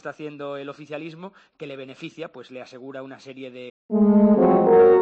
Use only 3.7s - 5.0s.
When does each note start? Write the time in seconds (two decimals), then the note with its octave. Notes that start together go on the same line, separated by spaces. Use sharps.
3.91 G#3 A3
4.36 F3 F#3 C4
4.67 F#4 A#4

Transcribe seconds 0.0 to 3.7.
está haciendo el oficialismo, que le beneficia, pues le asegura una serie de